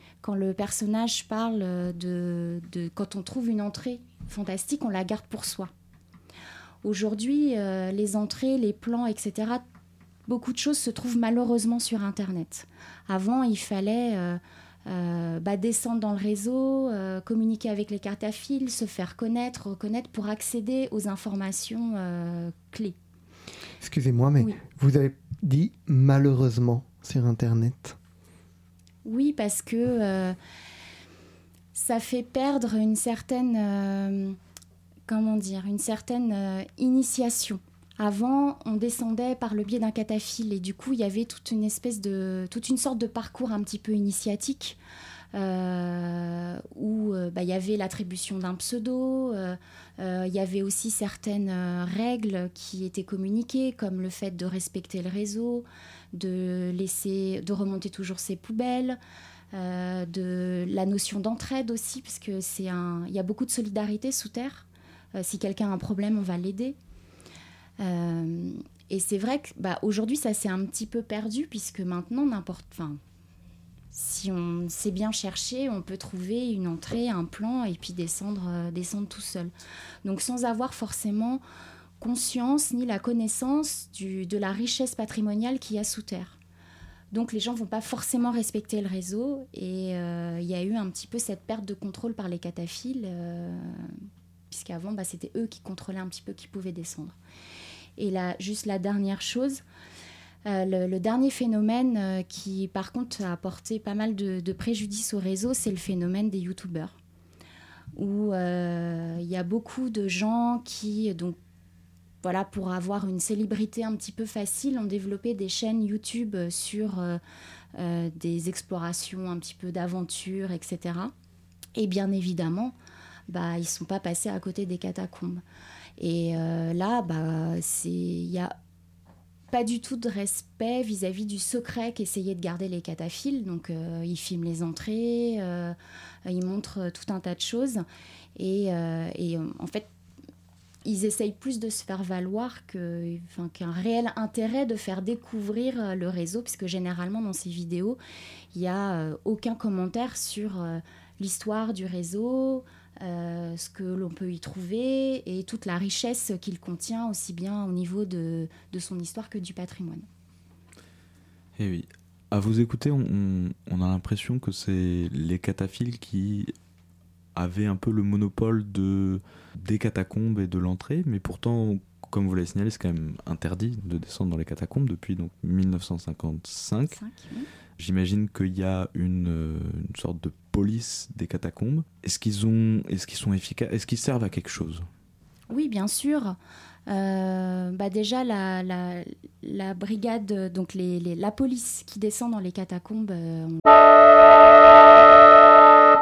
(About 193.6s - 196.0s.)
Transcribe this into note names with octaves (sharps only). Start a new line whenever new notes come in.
D4 A4 D#5 E5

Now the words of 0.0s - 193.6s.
Quand le personnage parle de, Quand on trouve une entrée fantastique, on la garde pour soi. Aujourd'hui, les entrées, les plans, etc., beaucoup de choses se trouvent malheureusement sur Internet. Avant, il fallait euh, bah, descendre dans le réseau, euh, communiquer avec les cataphiles, se faire connaître, reconnaître pour accéder aux informations euh, clés. Excusez-moi, mais Oui. vous avez dit malheureusement sur Internet. Oui, parce que euh, ça fait perdre une certaine, comment dire, une certaine initiation. Avant, on descendait par le biais d'un cataphile et du coup, il y avait toute une espèce de, toute une sorte de parcours un petit peu initiatique euh, où euh, bah, il y avait l'attribution d'un pseudo, euh, il y avait aussi certaines règles qui étaient communiquées, comme le fait de respecter le réseau, de laisser, de remonter toujours ses poubelles, de la notion d'entraide aussi, parce que c'est un, il y a beaucoup de solidarité sous terre. Si quelqu'un a un problème, on va l'aider. Euh, Et c'est vrai que bah, aujourd'hui, ça s'est un petit peu perdu, puisque maintenant, n'importe. Enfin, si on sait bien chercher, on peut trouver une entrée, un plan, et puis descendre, euh, descendre tout seul. Donc, sans avoir forcément conscience ni la connaissance de la richesse patrimoniale qu'il y a sous terre. Donc les gens vont pas forcément respecter le réseau et euh, il y a eu un petit peu cette perte de contrôle par les cataphiles, euh, puisqu'avant bah, c'était eux qui contrôlaient un petit peu qui pouvaient descendre. Et là, juste la dernière chose, euh, le, dernier phénomène euh, qui par contre a apporté pas mal de, préjudice au réseau, c'est le phénomène des youtubeurs. Où euh, il y a beaucoup de gens qui, donc voilà, pour avoir une célébrité un petit peu facile, ont développé des chaînes YouTube sur des explorations, un petit peu d'aventure, etc. Et bien évidemment, bah, ils ne sont pas passés à côté des catacombes. Et euh, là, bah, il n'y a pas du tout de respect vis-à-vis du secret qu'essayaient de garder les cataphiles. Donc, euh, ils filment les entrées, euh, ils montrent tout un tas de choses. Et, en fait, ils essayent plus de se faire valoir qu'un réel intérêt de faire découvrir le réseau, puisque généralement dans ces vidéos, il n'y a aucun commentaire sur l'histoire du réseau, euh, ce que l'on peut y trouver et toute la richesse qu'il contient, aussi bien au niveau de, de son histoire que du patrimoine. Eh oui. À vous écouter, on, on- on a l'impression que c'est les cataphiles qui avaient un peu le monopole de, des catacombes et de l'entrée, mais pourtant, comme vous l'avez signalé, c'est quand même interdit de descendre dans les catacombes depuis donc 1955. J'imagine qu'il y a une, euh, une sorte de police des catacombes. Est-ce qu'ils est-ce qu'ils sont efficaces Est-ce qu'ils servent à quelque chose? Oui, bien sûr. Euh, bah déjà, la, brigade, donc la police qui descend dans les catacombes, euh, on